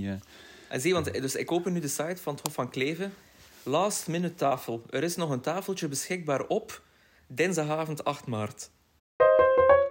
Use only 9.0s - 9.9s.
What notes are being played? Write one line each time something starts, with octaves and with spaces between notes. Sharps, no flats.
C5 D#5
C5
C5
C#5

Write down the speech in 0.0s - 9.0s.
Uh... En zie, want dus ik open nu de site van het Hof van Kleven. Last minute tafel. Er is nog een tafeltje beschikbaar op dinsdagavond 8 maart.